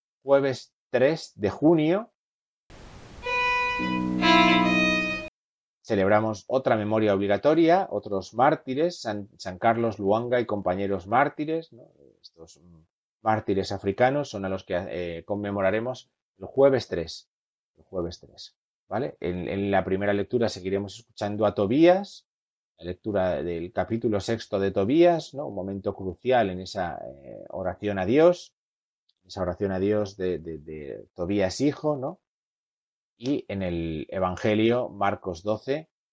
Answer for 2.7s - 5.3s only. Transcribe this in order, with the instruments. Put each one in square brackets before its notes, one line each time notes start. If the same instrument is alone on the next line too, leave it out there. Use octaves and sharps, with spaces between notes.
[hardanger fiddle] B4
[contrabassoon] B1
[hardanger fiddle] E4 F4
D#5